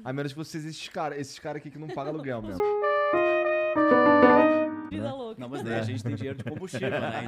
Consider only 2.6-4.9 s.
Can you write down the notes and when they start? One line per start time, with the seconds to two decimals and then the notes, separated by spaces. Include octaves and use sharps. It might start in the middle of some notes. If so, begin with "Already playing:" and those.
Already playing: G#4
2.82 D5
3.13 F4 D#5
3.45 D#5
3.76 D#4 D5
3.91 B3
4.06 D4
4.22 B3
4.29 D4
4.37 D#4 D#5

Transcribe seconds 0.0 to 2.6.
A menos que vocês, esses caras esses cara aqui que não pagam aluguel mesmo.